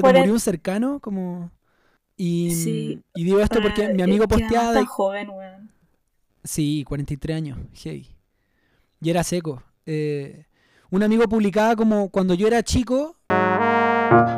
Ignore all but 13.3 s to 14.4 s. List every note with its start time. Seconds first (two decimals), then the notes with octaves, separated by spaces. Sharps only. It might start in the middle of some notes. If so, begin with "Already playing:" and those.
Already playing: G#2 F#3
13.58 A#3
14.11 A#2